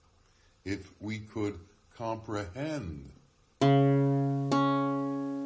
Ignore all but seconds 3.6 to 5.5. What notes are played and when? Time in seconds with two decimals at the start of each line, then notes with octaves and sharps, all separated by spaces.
3.62 C#3
4.52 C#4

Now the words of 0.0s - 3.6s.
if we could comprehend